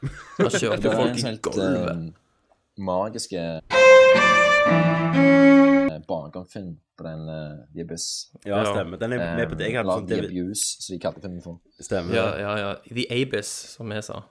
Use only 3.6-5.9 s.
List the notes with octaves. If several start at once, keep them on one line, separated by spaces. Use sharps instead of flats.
C5
D5
E3
C#4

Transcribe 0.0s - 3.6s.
Han kjørte jo folk en i sånn gulvet. eh, magiske